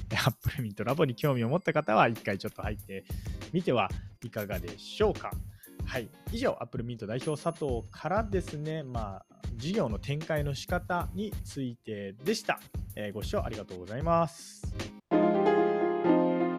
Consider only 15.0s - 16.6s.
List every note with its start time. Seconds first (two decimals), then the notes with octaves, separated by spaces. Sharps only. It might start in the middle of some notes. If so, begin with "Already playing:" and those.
15.11 F3 G#3 D#4 F4
15.23 F4
15.34 G4
15.46 F4 G#4
15.58 F4
15.81 F4
16.04 F3 C4 D#4
16.40 F4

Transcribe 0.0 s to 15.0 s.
Apple Meet Labo に興味を持った方は、一回ちょっと入って みてはいかがでしょうか。はい。以上、Apple Meet 代表佐藤からですね、まあ、事業の展開の仕方についてでした。えー、ご視聴ありがとうございます。